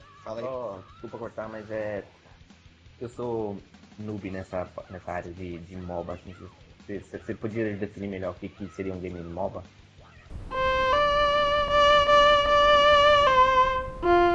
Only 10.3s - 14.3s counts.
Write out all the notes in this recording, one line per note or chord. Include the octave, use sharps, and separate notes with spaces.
C5
D5
D5
D5
D5
C5
F4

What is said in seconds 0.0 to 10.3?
fala aí. Só, desculpa cortar, mas é. Eu sou noob nessa, nessa área de, de MOBA. Assim, você, você- podia definir melhor o que, que seria um game MOBA?